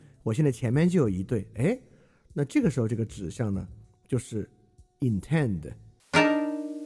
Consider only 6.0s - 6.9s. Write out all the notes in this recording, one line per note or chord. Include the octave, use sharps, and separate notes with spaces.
D4 D#4 A#4 A5